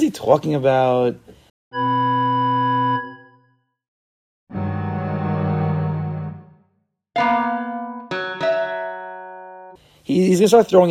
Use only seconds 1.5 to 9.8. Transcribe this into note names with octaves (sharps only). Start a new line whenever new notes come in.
B2 C4 B4 B5 G#6
G2 D#3 F#3 G#3
A#3 B3 F5
F#3
F#3 E5